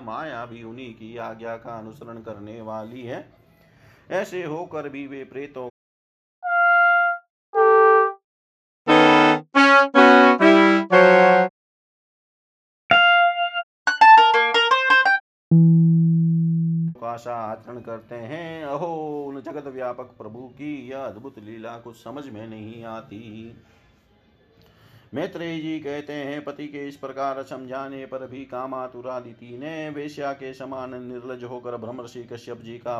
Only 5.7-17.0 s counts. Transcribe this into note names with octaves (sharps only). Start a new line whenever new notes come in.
F5
G4 A4
D#3 B3 C#4 D#4 A4 B4
C#4
B3 C#4 F#4
G3 E4
F3 F#3 F#4 C5 C#5
F5
F#6
A5
A#4
A#3
A#4
C5
C5
G5
E3